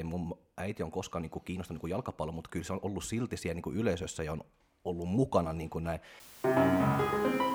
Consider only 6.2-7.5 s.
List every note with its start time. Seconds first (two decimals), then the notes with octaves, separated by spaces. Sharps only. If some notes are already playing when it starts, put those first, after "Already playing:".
6.44 C3
6.57 F#2
6.80 C#2
6.99 G#4
7.12 G#3
7.25 C4
7.40 B5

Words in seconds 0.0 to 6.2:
mun äiti on koskaan niin kuin kiinnostanut niin kuin jalkapallo, mutta kyllä se on ollut silti siellä niin kuin yleisössä ja on ollut mukana niin kuin näin,